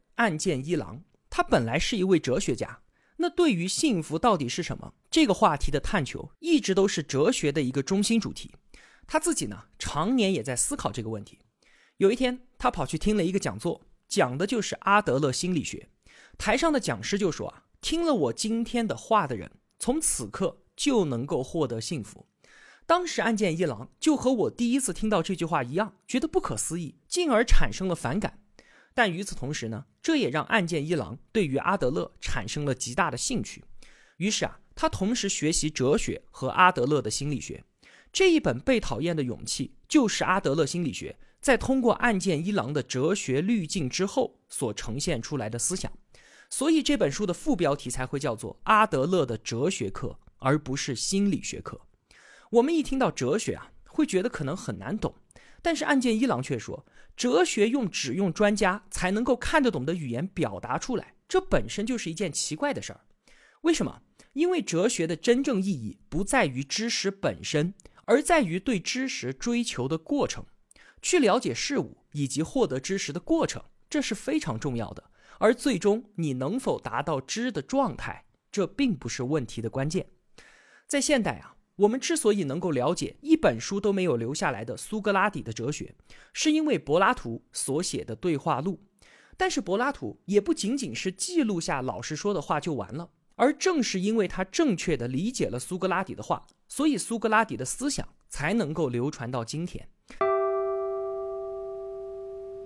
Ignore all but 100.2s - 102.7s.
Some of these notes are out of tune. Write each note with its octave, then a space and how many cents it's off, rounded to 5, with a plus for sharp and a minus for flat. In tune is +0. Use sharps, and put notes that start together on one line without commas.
G4 -15 E5 +10 D6 +0